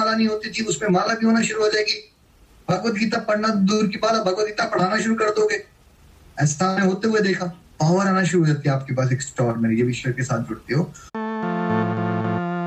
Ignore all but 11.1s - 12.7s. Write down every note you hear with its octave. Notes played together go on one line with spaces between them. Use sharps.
A3
F3
A2
F3
F3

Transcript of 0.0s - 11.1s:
माला नहीं होती थी, उसमें माला भी होना शुरू हो जाएगी। भगवत गीता पढ़ना दूर की बात भगवत गीता पढ़ाना शुरू कर दोगे। ऐसा होते हुए देखा पावर आना शुरू हो जाती है आपके पास एक्स्ट्रॉर्डनरी जब ईश्वर के साथ जुड़ते हो।